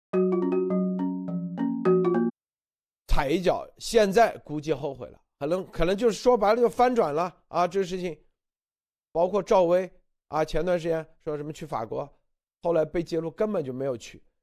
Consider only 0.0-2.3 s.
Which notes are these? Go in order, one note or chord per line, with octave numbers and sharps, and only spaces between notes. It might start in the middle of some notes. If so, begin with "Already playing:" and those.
F#3 F#4
F4
C#4
F#4
F#3
C#4
F3
A#3 C#4
F3 F#4
F4
A#3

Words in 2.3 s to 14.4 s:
踩一脚，现在估计后悔了，可能可能就是说白了就翻转了啊，这个事情。包括赵薇啊，前段时间说什么去法国，后来被揭露根本就没有去。